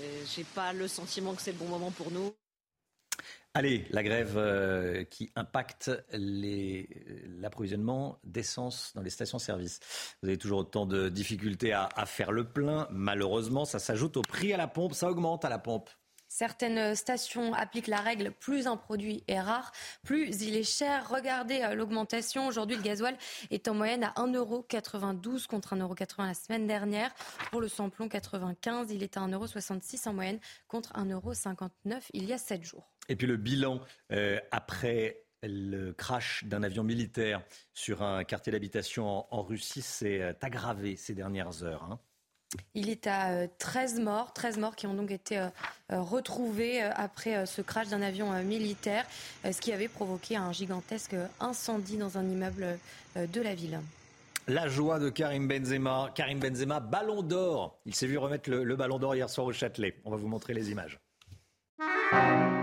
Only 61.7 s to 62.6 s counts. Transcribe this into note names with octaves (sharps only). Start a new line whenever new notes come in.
D#4
F#4
A4
G4
C3 F#3 C4 D#4 F#4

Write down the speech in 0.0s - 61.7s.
j'ai pas le sentiment que c'est le bon moment pour nous. Allez, la grève euh, qui impacte l'approvisionnement d'essence dans les stations-service. Vous avez toujours autant de difficultés à faire le plein. Malheureusement, ça s'ajoute au prix à la pompe. Ça augmente à la pompe. Certaines stations appliquent la règle plus un produit est rare, plus il est cher. Regardez euh, l'augmentation. Aujourd'hui, le gasoil est en moyenne à 1,92€ contre 1,80€ la semaine dernière. Pour le samplon 95, il est à 1,66€ en moyenne contre 1,59€ il y a 7 jours. Et puis le bilan euh, après le crash d'un avion militaire sur un quartier d'habitation en, Russie s'est euh, aggravé ces dernières heures. Hein. Il est à 13 euh, morts, 13 morts qui ont donc été euh, euh, retrouvés après ce crash d'un avion militaire, ce qui avait provoqué un gigantesque incendie dans un immeuble de la ville. La joie de Karim Benzema. Karim Benzema, ballon d'or. Il s'est vu remettre le, ballon d'or hier soir au Châtelet. On va vous montrer les images.